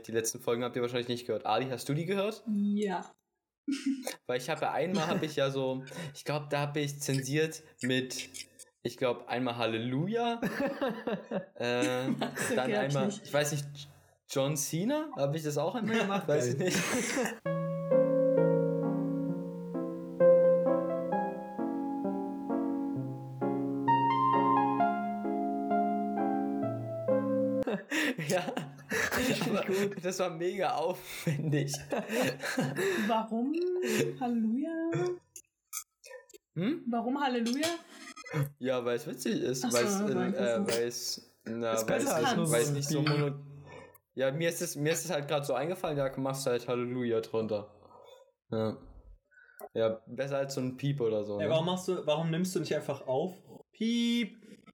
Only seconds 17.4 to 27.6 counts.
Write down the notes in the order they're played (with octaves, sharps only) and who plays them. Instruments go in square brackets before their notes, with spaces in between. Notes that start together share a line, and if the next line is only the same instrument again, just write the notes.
[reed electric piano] E3 [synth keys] C#5
[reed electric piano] G3 A#3 C#4 [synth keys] C5
[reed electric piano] E3 [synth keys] A#4
[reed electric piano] G3 A#3 C#4
F3
C4 E4
[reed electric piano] F3 [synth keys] C5
[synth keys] C5
[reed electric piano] C4 E4 [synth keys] C#5
[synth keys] E5
[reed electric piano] G3 [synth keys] G#5
[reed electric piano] A#3 C#4 E4
G3
A#3 C#4 E4
C3
G3 C#4 F4 G#4
[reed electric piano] C3 [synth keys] A#5
[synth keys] C6
[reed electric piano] G3 C#4 F4 G#4 [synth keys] A#5
[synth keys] G#5
[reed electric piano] G#3 [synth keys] F5
[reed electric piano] C#4 E4 G#4
[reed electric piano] G#3 [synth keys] F5
[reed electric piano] C#4 E4 G#4 [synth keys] G5
[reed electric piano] A#2 [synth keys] E5
[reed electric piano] G#3 C#4 [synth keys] C5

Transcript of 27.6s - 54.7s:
ja, aber das war mega aufwendig. Warum Halleluja? Hm? Warum Halleluja? Ja, weil es witzig ist, so, weil es, äh, einfach so. weil es, na, Ist weil besser es, als nur weil so es ein nicht so mono, ja, mir ist es, mir ist es halt gerade so eingefallen, da machst du halt Halleluja drunter. Ja. Ja, besser als so ein Piep oder so. Ey, Ne? warum machst du, warum nimmst du nicht einfach auf? Piep.